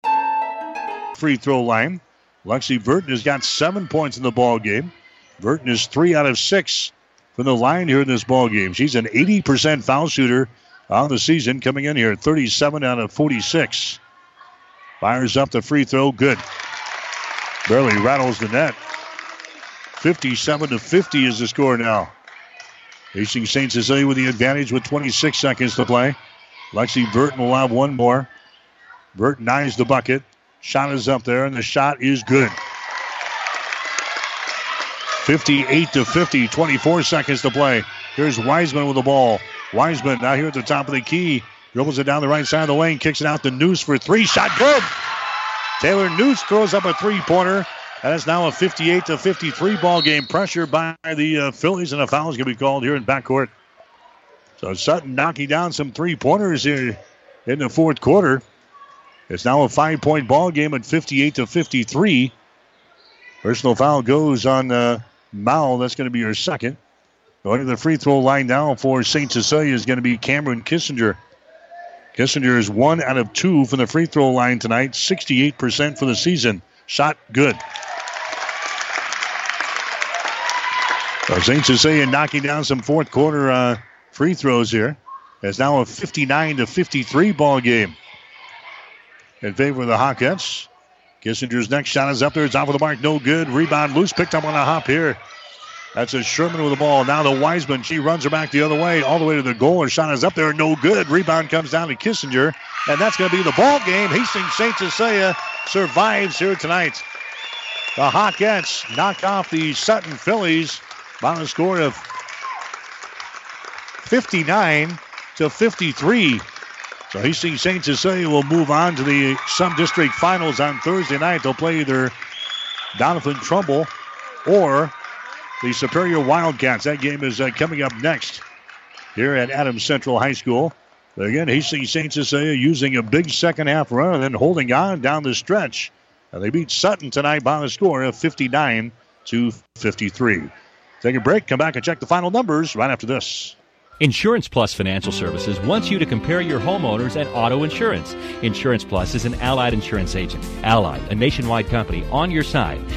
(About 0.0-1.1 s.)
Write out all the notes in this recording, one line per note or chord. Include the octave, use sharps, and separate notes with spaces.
C#4 C5 A5 A#5
E5
D#4
G#5 A5
G#4 A#5